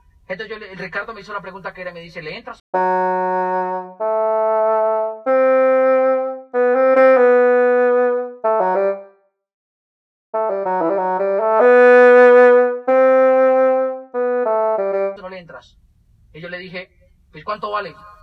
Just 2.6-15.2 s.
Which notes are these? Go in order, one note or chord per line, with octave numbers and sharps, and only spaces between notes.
F#3
A3
C4
B3
C4
C4
B3
A3
F#3
G3
A3
G3
F#3
E3
G3
F#3
G3
A3
B3
C4
B3
A3
G3
G3